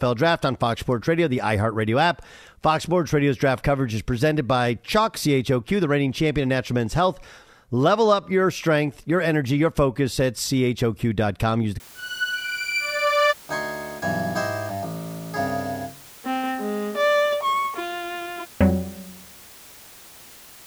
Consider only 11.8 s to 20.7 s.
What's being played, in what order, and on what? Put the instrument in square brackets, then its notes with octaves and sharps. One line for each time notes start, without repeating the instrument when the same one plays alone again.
[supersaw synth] F#6
D7
D5
[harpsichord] D2 D#4 G#5 C6 C#6
B1 G2 E3 G#5
G#2 E4 G4 D#5 E5 C6
G2
A1
C2 G2 C#3 G#4
[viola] C4
G#3
D5
C#6
F4
[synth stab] F2 F#3 G3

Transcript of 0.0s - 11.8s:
NFL draft on Fox Sports Radio, the iHeartRadio app. Fox Sports Radio's draft coverage is presented by Chalk CHOQ, the reigning champion of natural men's health. Level up your strength, your energy, your focus at choq.com. Use the